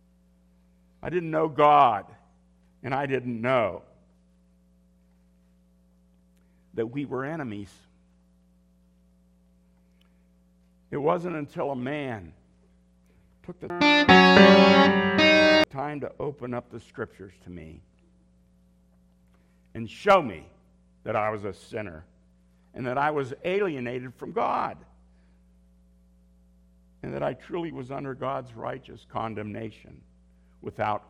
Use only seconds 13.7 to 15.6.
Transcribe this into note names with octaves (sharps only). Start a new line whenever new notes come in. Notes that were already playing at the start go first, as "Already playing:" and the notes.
Already playing: F3
D4
F#3 C#4
G3
D#4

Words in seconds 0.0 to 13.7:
I didn't know God, and I didn't know that we were enemies. It wasn't until a man took the